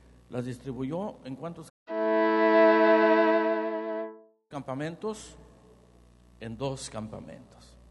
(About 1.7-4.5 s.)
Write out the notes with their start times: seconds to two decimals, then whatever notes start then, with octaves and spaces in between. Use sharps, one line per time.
1.94 A3 E4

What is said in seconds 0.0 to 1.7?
las distribuyó en cuántos